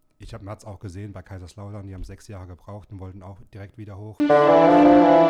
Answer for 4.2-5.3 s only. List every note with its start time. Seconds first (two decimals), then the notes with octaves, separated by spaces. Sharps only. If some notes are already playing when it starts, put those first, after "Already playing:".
Already playing: D4
4.29 D3 E4
4.48 E3
4.67 F3
4.85 F3
5.03 E3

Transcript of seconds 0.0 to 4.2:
ich habe es auch gesehen bei Kaiserslautern, die haben sechs Jahre gebraucht und wollten auch direkt wieder hoch.